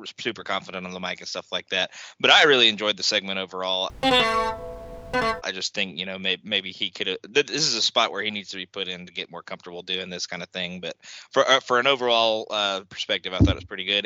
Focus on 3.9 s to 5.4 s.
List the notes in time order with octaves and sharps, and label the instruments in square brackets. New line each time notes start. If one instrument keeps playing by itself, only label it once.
[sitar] C4
B3
A3
B3
A3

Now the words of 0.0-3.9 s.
super confident on the mic and stuff like that. But I really enjoyed the segment overall.